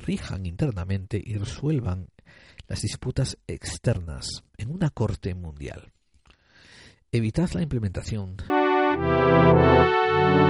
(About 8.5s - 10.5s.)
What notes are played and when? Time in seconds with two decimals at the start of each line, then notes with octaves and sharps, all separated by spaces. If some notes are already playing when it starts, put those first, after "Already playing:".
Already playing: D4 F#4
8.91 E2 C3 E3 E4 G4
9.47 F#4 A4
10.04 F#2 D3